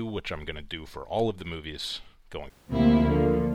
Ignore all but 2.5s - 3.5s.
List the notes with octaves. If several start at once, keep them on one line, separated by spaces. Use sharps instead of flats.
D2 C3 F3 A#3 E4
D3 F3 A#3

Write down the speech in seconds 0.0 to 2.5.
which I'm going to do for all of the movies going